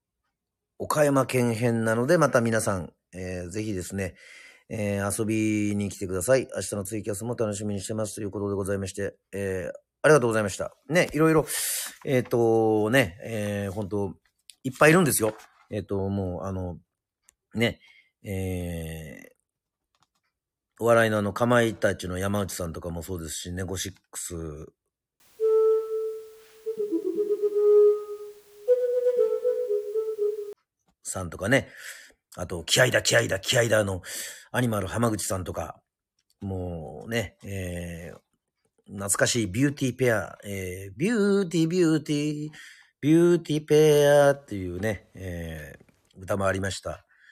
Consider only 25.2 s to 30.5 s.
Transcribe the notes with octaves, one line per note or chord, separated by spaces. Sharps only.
A4
A4
G#4
E4
F#4
G#4
G#4
G#4
G#4
B4
B4
B4
B4
A4
B4
G#4
A4
G#4